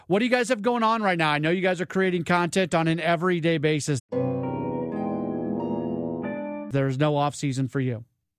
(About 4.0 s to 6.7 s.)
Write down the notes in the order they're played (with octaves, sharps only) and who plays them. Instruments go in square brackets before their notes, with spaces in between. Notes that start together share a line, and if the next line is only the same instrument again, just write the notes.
[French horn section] G2 [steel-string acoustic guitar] C3 F#3 B4
[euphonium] E2 [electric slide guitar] A#4
[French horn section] A#2 [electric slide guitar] G#3 [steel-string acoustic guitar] D#4 G5
[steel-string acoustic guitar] A#5
[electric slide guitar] G#3 D4 D5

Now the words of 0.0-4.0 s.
What do you guys have going on right now? I know you guys are creating content on an everyday basis.